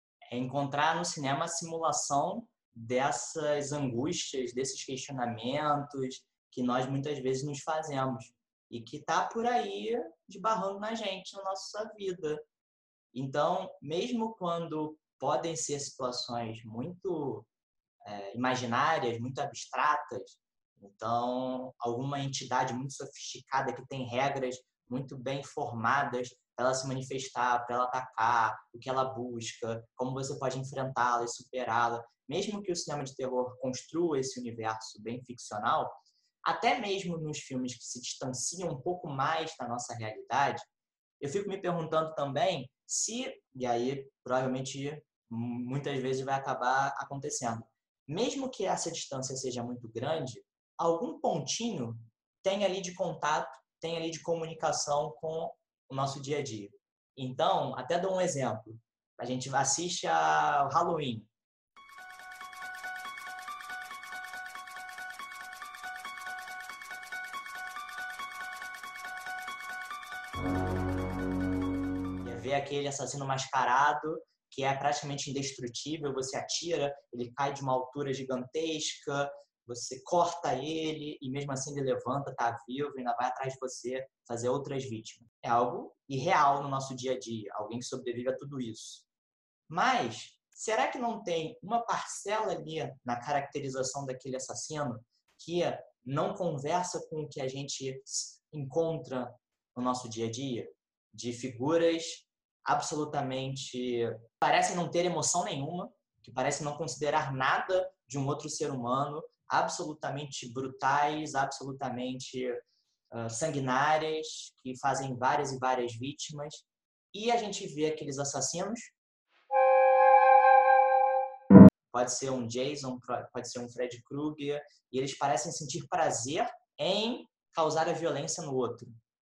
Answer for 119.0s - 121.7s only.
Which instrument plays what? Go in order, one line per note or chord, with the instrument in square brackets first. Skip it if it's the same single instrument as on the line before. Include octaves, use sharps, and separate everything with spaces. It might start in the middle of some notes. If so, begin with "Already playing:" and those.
[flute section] C5 G5 G#5
[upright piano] F1 G2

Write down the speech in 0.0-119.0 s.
É encontrar no cinema a simulação dessas angústias, desses questionamentos que nós muitas vezes nos fazemos e que está por aí debarrando na gente, na nossa vida. Então, mesmo quando podem ser situações muito é, imaginárias, muito abstratas, então, alguma entidade muito sofisticada que tem regras muito bem formadas para ela se manifestar, para ela atacar, o que ela busca, como você pode enfrentá-la e superá-la. Mesmo que o cinema de terror construa esse universo bem ficcional, até mesmo nos filmes que se distanciam um pouco mais da nossa realidade, eu fico me perguntando também se, e aí provavelmente muitas vezes vai acabar acontecendo, mesmo que essa distância seja muito grande, algum pontinho tem ali de contato, tem ali de comunicação com o nosso dia a dia. Então, até dou um exemplo. A gente assiste a Halloween. Ver aquele assassino mascarado que é praticamente indestrutível, você atira, ele cai de uma altura gigantesca, você corta ele e mesmo assim ele levanta, tá vivo, ainda vai atrás de você fazer outras vítimas. É algo irreal no nosso dia a dia, alguém que sobrevive a tudo isso. Mas será que não tem uma parcela ali na caracterização daquele assassino que não conversa com o que a gente encontra no nosso dia a dia? De figuras absolutamente parecem não ter emoção nenhuma, que parecem não considerar nada de um outro ser humano, absolutamente brutais, absolutamente uh, sanguinárias, que fazem várias e várias vítimas. E a gente vê aqueles assassinos,